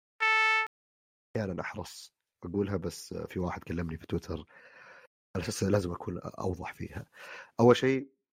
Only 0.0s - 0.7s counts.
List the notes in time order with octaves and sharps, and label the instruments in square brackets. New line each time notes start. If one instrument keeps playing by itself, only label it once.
[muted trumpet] A4